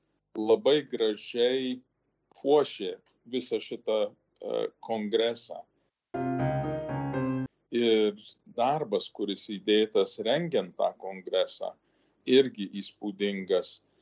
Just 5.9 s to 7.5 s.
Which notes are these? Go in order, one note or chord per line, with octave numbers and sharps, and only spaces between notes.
C3 F4
C#2 D#4
D#3 D#4
C#2 C#4
C3 C5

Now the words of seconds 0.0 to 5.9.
labai gražiai puošė visą šitą uh, kongresą.